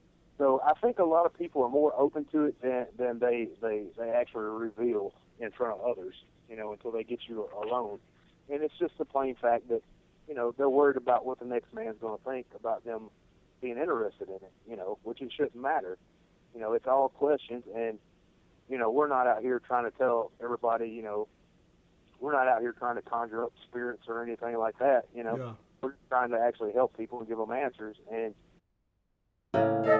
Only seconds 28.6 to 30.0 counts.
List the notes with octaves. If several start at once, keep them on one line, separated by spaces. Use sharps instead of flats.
A2 C#3 A#3
A4 D#5 F5